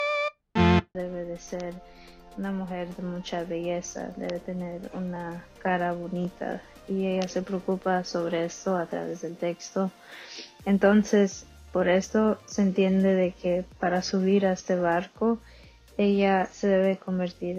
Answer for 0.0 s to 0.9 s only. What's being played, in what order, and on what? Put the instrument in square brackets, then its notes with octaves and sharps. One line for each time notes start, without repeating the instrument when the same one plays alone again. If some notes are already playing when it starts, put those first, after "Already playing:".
Already playing: [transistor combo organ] D5
F2 F3 A3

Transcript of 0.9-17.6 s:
debe de ser una mujer de mucha belleza, debe tener una cara bonita y ella se preocupa sobre esto a través del texto. Entonces, por esto se entiende de que para subir a este barco ella se debe convertir